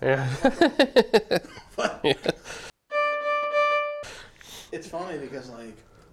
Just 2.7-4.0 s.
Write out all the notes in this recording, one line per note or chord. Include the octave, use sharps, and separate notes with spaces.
D5
D5
D5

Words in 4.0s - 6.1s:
it's funny because like